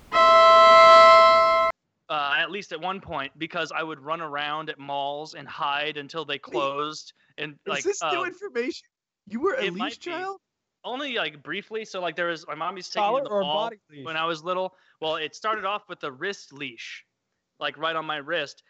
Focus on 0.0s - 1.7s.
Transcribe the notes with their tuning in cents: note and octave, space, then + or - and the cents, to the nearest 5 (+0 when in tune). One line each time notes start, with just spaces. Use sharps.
E5 +0 C6 +0